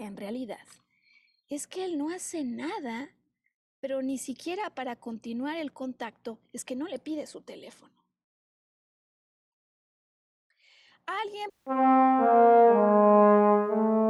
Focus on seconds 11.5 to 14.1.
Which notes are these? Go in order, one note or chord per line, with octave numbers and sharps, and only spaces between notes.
C4
A#3
G#3
A3